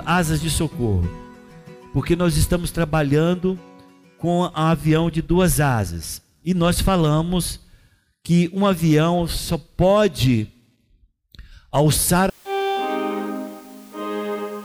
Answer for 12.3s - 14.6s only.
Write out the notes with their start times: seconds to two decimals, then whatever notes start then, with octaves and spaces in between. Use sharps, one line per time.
12.47 G4
12.77 G#3 C4 D#4
13.95 G#3 D#4 G#4 C5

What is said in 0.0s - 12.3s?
Asas de Socorro porque nós estamos trabalhando com um avião de duas asas. E nós falamos que um avião só pode alçar